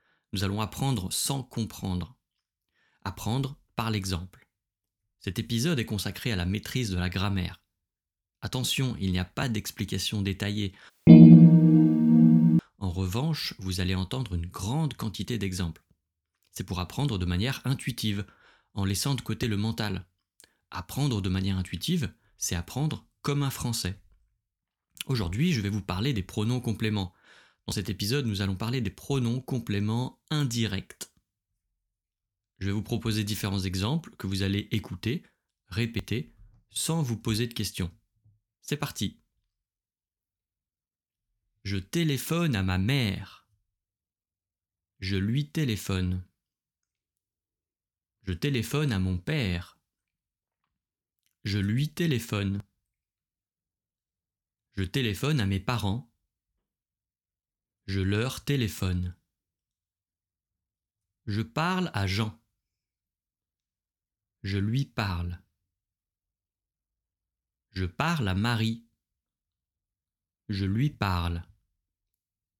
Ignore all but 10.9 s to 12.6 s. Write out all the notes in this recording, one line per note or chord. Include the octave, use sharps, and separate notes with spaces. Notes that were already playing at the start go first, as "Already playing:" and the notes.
E3 F3 A#3 D#4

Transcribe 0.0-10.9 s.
Nous allons apprendre sans comprendre. Apprendre par l'exemple. Cet épisode est consacré à la maîtrise de la grammaire. Attention, il n'y a pas d'explication détaillée.